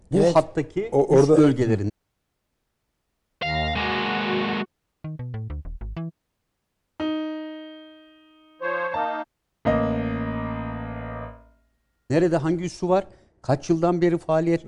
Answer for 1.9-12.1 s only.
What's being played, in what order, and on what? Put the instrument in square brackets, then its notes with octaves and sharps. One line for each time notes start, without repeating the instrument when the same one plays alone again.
[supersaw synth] D#2 A#6 [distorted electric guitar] F5
[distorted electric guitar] G#3 A#3 [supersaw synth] F#4
[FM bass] D#3
B2
A2
D2
D#1
G#1
E3
[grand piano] D#4
[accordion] F3 C5 C#5
[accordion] A#3 D#4 [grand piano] A5
[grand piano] A1 A#3 D#5